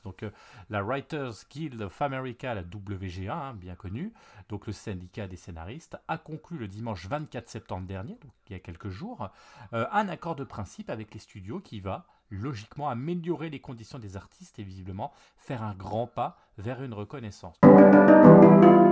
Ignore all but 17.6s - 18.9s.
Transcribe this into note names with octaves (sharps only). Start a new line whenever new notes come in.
D3 G3 B3 C#4
D4
D4
D#4
E3 G3 B3
E4
F4